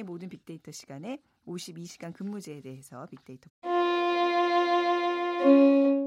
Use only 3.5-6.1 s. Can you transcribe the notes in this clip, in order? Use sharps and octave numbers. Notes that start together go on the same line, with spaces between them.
F4
C#4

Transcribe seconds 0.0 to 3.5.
모든 빅데이터 시간에 52시간 근무제에 대해서 빅데이터